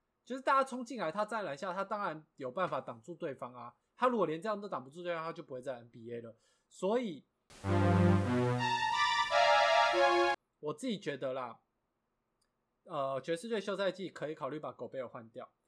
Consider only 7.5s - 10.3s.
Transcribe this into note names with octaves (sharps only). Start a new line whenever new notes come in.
G2 F3
B2
A5 A#5
A#5 B5 D6 A6
D5 E5 F5 G#5 A#5
F4 C#5 G#5